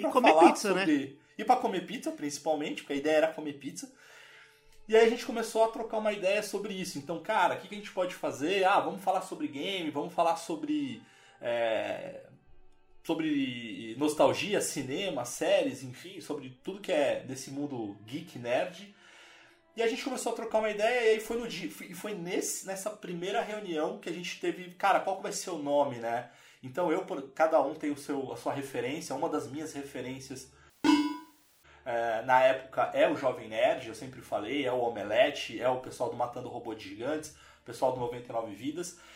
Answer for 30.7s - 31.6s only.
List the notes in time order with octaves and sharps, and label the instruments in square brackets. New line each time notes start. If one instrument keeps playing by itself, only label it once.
[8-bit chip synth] D4 D#4 B5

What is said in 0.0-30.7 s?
para comer falar pizza, né? sobre. E para comer pizza, principalmente, porque a ideia era comer pizza. E aí a gente começou a trocar uma ideia sobre isso. Então, cara, o que que a gente pode fazer? Ah, vamos falar sobre game, vamos falar sobre. é, sobre nostalgia, cinema, séries, enfim, sobre tudo que é desse mundo geek nerd. E a gente começou a trocar uma ideia e aí foi no dia, foi nesse, nessa primeira reunião que a gente teve, cara, qual vai ser o nome, né? Então eu, cada um tem o seu, a sua referência, uma das minhas referências